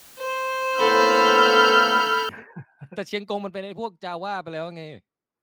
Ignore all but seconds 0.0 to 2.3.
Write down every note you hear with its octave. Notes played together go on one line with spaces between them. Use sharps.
C5
A2 A#3 B3 A4 B5 E6 F6 G6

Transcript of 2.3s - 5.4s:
แต่เชียงกงมันเป็นไอ้พวกจาว่าไปแล้วไง